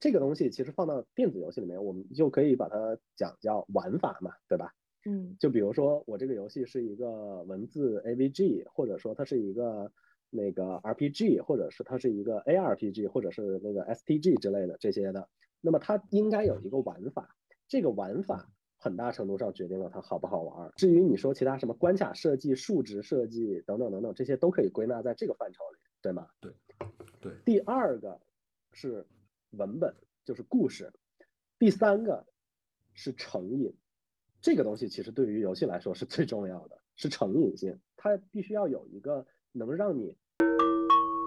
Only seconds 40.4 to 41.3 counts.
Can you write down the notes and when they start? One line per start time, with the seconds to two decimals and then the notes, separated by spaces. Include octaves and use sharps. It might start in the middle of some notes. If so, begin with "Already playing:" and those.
Already playing: E4 A#4 C#5
40.59 D6
40.90 C#6